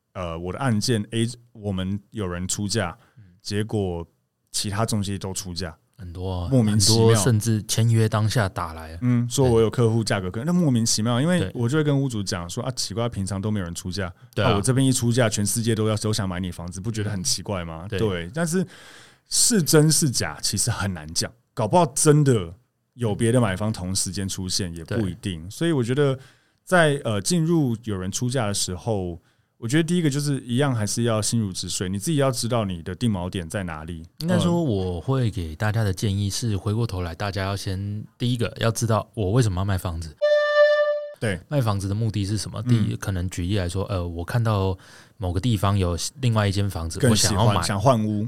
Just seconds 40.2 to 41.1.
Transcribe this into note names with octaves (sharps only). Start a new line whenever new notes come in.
D5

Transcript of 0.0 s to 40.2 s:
呃，我的案件 A，我们有人出价，结果其他中介都出价很多，莫名其妙，甚至签约当下打来，嗯，说我有客户价格可，那莫名其妙，因为我就会跟屋主讲说啊，奇怪，平常都没有人出价，对啊，我这边一出价，全世界都要都想买你房子，不觉得很奇怪吗？对，但是是真是假，其实很难讲，搞不好真的有别的买方同时间出现也不一定，所以我觉得在呃进入有人出价的时候。我觉得第一个就是一样，还是要心如止水。你自己要知道你的定锚点在哪里。应该说，我会给大家的建议是：回过头来，大家要先第一个要知道我为什么要卖房子。